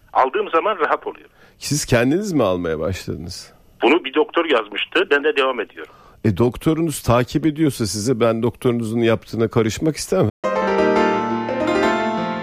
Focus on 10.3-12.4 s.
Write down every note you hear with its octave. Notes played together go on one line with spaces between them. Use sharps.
G3 C5 D#5
A4 C5
G3
G4 A#4
A#2 D#4 G4
A#2 F4 A4
A#2
A#2
C4
D#4
A#2 F4
G4
A3 F4 A4
A3
F3